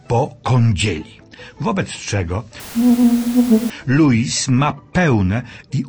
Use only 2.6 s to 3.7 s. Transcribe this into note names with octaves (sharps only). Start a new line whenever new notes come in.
A#3
B3
A#3
B3
A#3
B3
A3